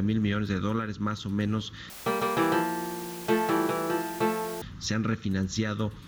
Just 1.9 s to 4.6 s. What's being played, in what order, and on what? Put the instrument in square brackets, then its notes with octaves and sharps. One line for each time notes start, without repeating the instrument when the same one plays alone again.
[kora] G3 A#3
G3 A#3
E3 G3
F3
F3 A3
E3 G3
E3
F3
F3 A3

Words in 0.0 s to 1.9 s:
mil millones de dólares más o menos